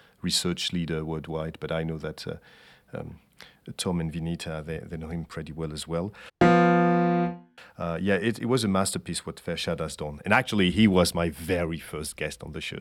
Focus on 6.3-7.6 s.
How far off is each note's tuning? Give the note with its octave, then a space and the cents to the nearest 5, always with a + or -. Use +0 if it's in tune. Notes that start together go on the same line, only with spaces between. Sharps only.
F3 +0 B3 +0 F4 +0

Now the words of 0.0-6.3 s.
research leader worldwide. But I know that uh, um, Tom and Vineeta, they, they know him pretty well as well.